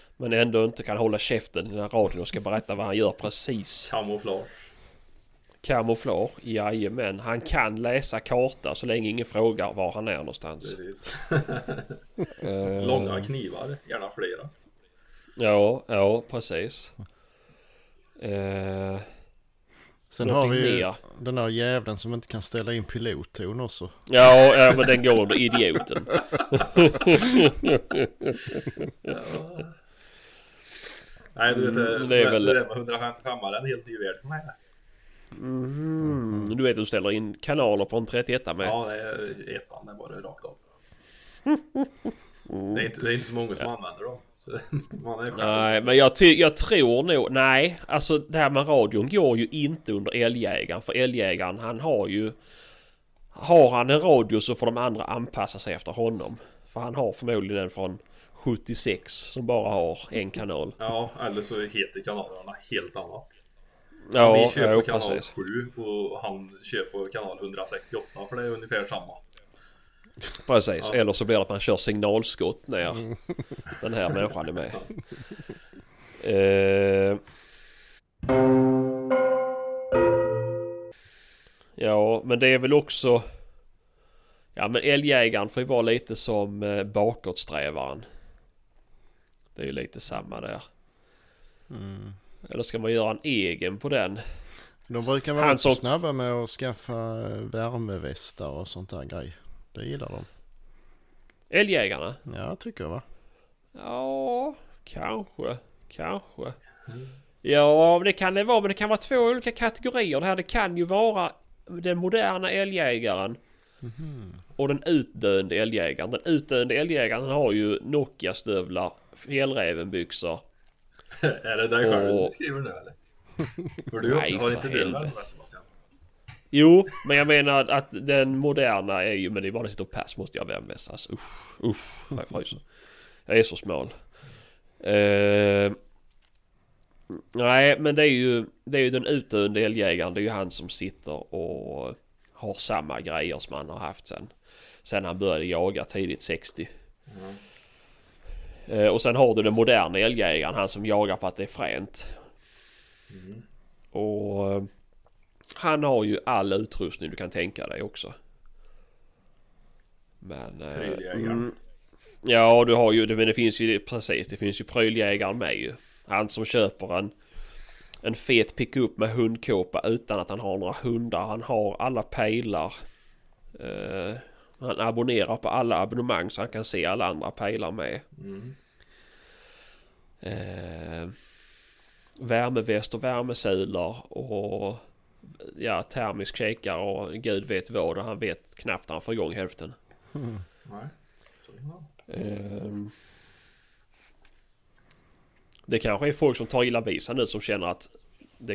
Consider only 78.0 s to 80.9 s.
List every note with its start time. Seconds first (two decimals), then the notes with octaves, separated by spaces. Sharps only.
78.23 A#2
78.29 C3 C5 G5 C6
79.10 C5 G5 C6
79.92 A#2 F4 A4 C5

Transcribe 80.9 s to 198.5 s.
ja, men det är väl också... Ja, men älgjägaren får ju vara lite som eh, bakåtsträvaren. Det är ju lite samma där. Mm. Eller ska man göra en egen på den? De brukar vara Han så snabba med att skaffa eh, värmevästar och sånt där grej. Det gillar de. Älgjägarna? Ja, tycker jag va? Ja, kanske. Kanske. Ja, det kan det vara. Men det kan vara två olika kategorier. Det här det kan ju vara den moderna älgjägaren. Och den utdöende älgjägaren. Den utdöende älgjägaren har ju Nokia-stövlar, fjällrävenbyxor. är det dig själv Och- du skriver nu eller? För du Nej, har inte du Sebastian? Jo, men jag menar att den moderna är ju... Men det är bara att sitta och pass måste jag värma mest. Alltså usch, usch. Jag fryser. Jag är så smal. Eh, nej, men det är ju... Det är ju den utdöende älgjägaren. Det är ju han som sitter och har samma grejer som han har haft sen. Sen han började jaga tidigt 60. Eh, och sen har du den moderna älgjägaren. Han som jagar för att det är fränt. Och... eh, han har ju all utrustning du kan tänka dig också. Men... eh, Pryljägaren. ja, du har ju... det- Men det finns ju precis. Det finns ju pryljägaren med ju. Han som köper en... En fet pickup med hundkåpa utan att han har några hundar. Han har alla pejlar. Eh, han abonnerar på alla abonnemang så han kan se alla andra pejlar med. Mm. Eh, värmeväst och värmesulor och ja, termisk kikare och gud vet vad och han vet knappt när han får igång hälften. Ja. Ehm. Det kanske är folk som tar illa vid sig nu som känner att det